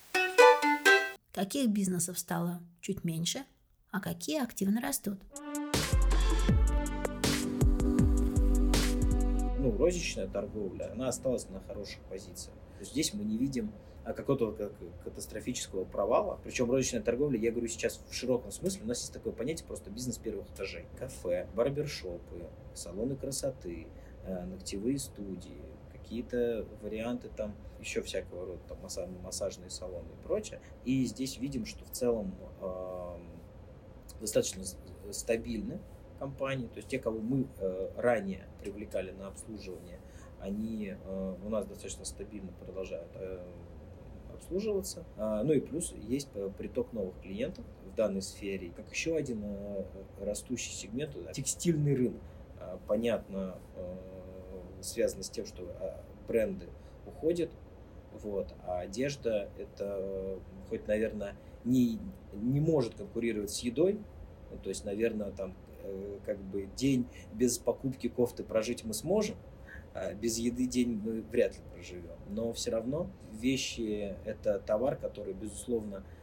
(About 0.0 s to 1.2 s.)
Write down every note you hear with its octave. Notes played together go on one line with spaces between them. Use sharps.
F#4
B4 D5 A5
D4
G4 C5 E5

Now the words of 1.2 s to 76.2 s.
каких бизнесов стало чуть меньше, а какие активно растут. Ну, розничная торговля, она осталась на хороших позициях. Здесь мы не видим а, какого-то катастрофического провала. Причем розничная торговля, я говорю сейчас в широком смысле, у нас есть такое понятие просто бизнес первых этажей. Кафе, барбершопы, салоны красоты, ногтевые студии, какие-то варианты там еще всякого рода, там массажные салоны и прочее. И здесь видим, что в целом э, достаточно стабильны компании, то есть те, кого мы э, ранее привлекали на обслуживание, они э, у нас достаточно стабильно продолжают э, обслуживаться. А, ну и плюс есть приток новых клиентов в данной сфере. Как еще один э, растущий сегмент– текстильный рынок. А, понятно, э, связано с тем, что а, бренды уходят, вот, а одежда это хоть, наверное, не, не может конкурировать с едой, ну, то есть, наверное, там э, как бы день без покупки кофты прожить мы сможем, а без еды день мы вряд ли проживем. Но все равно вещи– это товар, который, безусловно,